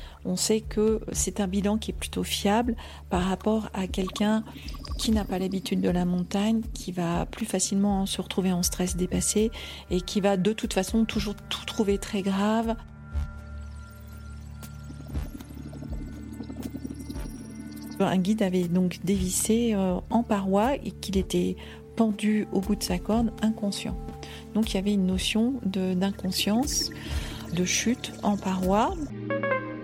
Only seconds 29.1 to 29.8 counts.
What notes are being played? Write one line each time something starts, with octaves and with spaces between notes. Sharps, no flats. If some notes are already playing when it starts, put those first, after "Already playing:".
Already playing: A#2 G#3 D#4 G4
C#5
C#5
C5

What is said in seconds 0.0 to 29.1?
On sait que c'est un bilan qui est plutôt fiable par rapport à quelqu'un qui n'a pas l'habitude de la montagne, qui va plus facilement se retrouver en stress dépassé et qui va de toute façon toujours tout trouver très grave. Un guide avait donc dévissé euh, en paroi et qu'il était pendu au bout de sa corde inconscient. Donc il y avait une notion d'inconscience, de, chute en paroi,